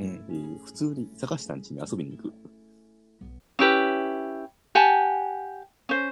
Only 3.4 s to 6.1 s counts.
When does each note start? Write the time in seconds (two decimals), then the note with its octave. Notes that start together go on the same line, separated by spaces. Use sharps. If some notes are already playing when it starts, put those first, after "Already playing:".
3.59 C#4 E4 G4 B4
4.75 G4 F#5 G#5 A5
5.89 C#4 C5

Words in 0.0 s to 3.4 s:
えー普通に坂下ん家に遊びに行く。